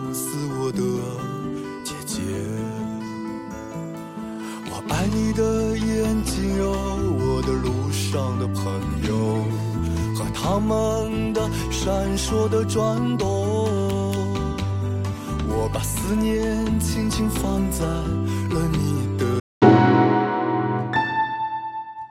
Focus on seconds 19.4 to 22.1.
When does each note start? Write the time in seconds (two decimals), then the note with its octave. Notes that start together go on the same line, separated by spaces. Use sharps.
19.62 G#2 B2 G#3 C#4 E4 F#4
20.93 A5 A6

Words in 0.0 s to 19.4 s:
似我的姐姐。我爱你的眼睛哟，我的路上的朋友。和他们的闪烁的转动，我把思念轻轻放在了你的